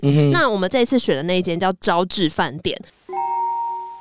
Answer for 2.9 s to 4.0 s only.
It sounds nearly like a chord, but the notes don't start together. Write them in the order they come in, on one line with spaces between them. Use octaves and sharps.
F#4 G5 A#5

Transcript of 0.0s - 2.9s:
嗯、那我们这一次选的那一间叫招致饭店。